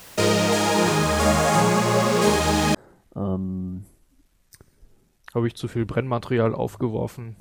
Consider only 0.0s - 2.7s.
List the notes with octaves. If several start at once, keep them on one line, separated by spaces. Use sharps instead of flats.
G#2 F3 G#3 A#4 D#5
D#5 G#5
D#2 D#3 G#3
C#5 F5
A#2 F3 G#3 G#4 C#5
G#4
D#2 D#3 G#3 D#5 G#5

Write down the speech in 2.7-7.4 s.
Ähm, Habe ich zu viel Brennmaterial aufgeworfen?